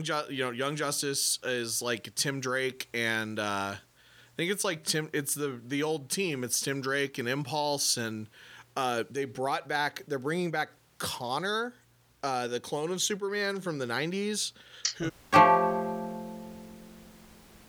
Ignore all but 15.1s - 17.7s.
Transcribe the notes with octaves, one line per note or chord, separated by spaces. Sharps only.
F3 A3 G4 C#5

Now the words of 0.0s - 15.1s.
Ju- you know, Young Justice is like Tim Drake and uh, I think it's like Tim. It's the the old team. It's Tim Drake and Impulse, and uh, they brought back. They're bringing back Conner, uh, the clone of Superman from the '90s, who